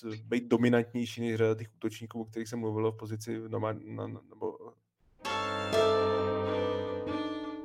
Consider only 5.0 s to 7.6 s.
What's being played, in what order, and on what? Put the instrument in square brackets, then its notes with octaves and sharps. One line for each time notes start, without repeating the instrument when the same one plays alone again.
[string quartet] G2 C4 D#4 [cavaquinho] A4 C#5 [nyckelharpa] F5 A5
[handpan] A4 A#4 [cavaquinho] D5 E5
[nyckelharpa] D4 B4
[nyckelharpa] D4 [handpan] D#4